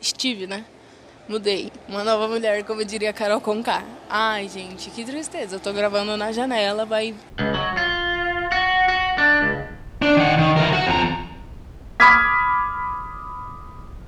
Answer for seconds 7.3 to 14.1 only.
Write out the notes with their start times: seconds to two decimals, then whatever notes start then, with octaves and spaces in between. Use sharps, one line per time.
7.39 C#2
7.54 F#3
7.77 F4
8.52 F#4
8.88 F#4
9.18 D4
9.41 C#2
10.02 D4
10.17 D#3 F#5
10.39 D#3
10.57 E3 A#4
10.73 F#4
10.87 F2 A#5
12.00 B5 D6 D#6 F6 G#6 B6